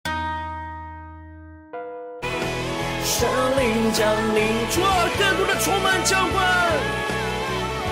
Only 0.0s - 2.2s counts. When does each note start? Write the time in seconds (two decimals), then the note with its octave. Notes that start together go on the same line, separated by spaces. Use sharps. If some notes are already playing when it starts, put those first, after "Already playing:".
0.05 E2 D#4 D#6
1.73 B4 F5